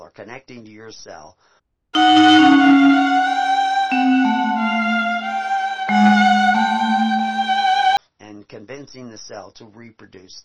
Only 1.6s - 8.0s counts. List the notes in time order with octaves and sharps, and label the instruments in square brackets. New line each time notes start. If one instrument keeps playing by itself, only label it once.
[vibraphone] D#4 [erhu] F#5
[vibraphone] D#4
C#4
[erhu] F5
F#5
G5
[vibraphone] C4 [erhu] F#5
[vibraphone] A3
[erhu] F5
G5
[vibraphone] G#3 [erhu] F#5
[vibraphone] A3 [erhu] G5
[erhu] G5